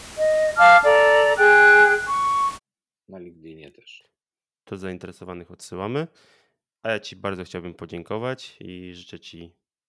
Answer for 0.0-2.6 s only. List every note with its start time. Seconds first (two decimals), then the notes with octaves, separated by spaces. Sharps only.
0.16 D#5
0.58 F5 A5 D6 F6
0.84 A4 D5 A#5
1.38 G#4 G5 F#6
2.09 C#6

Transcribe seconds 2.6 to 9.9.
Na LinkedInie też. To zainteresowanych odsyłamy. A ja Ci bardzo chciałbym podziękować i życzę Ci